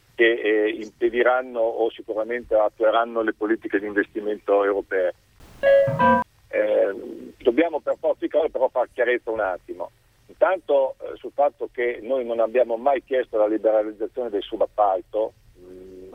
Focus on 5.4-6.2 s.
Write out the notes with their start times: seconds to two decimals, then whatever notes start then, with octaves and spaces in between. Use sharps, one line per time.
5.63 C#5 E5
5.87 C3 D#3
5.99 G2 D#3 A#3 C5 B5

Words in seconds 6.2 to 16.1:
Eh, dobbiamo per forza di cose però far chiarezza un attimo. Intanto eh, sul fatto che noi non abbiamo mai chiesto la liberalizzazione del subappalto, mh,